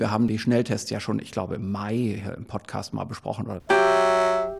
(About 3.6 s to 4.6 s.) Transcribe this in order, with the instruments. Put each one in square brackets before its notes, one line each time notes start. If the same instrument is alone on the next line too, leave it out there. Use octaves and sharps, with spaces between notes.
[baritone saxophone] F#3 [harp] G4 [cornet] E5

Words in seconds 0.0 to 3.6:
Wir haben die Schnelltests ja schon, ich glaube, im Mai im Podcast mal besprochen oder